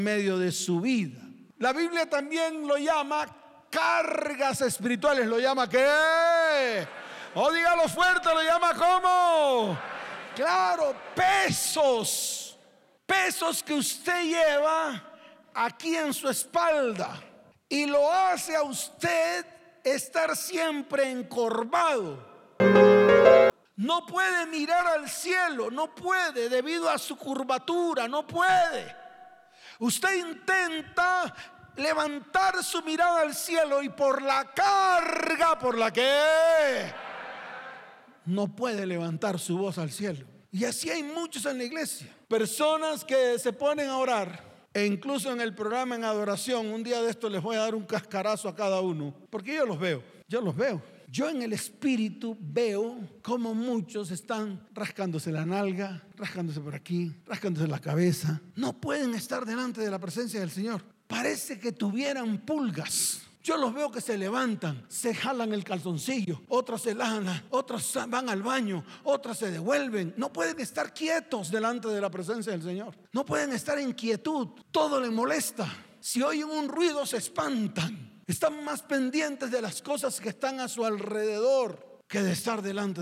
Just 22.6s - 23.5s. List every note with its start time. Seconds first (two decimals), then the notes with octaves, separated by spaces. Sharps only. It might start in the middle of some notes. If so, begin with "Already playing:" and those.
Already playing: A#2 G3 A#3 G#4 C5
22.75 G#4 C5
23.09 A#4 C#5
23.25 C5 E5